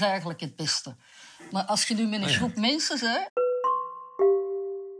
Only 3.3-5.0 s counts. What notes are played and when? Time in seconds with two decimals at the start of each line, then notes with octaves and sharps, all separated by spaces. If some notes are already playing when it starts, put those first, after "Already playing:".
3.37 B4
3.64 C6 C#6
4.19 G4 F5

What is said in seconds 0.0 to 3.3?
eigenlijk het beste. Maar als je nu met een oh groep mensen bent